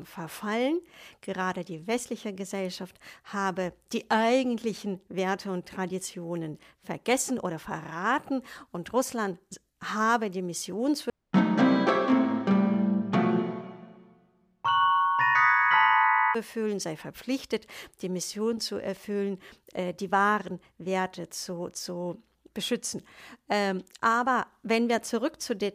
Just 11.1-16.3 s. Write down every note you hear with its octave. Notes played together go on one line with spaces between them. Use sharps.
F#3 A3 C#4 D#4
G3 A#3 C4 D#4 E4
G4 A4 C5 C#5 E5
A2 A#3 C4
A2 G3
B2 F3 F#3 A3
A#5 C#6 F6 F#6 F#7
B5 A6 A#6 D#7
D#6 F#6 G#6 B6 C#7
A5 B5 C6 F6 B6 F#7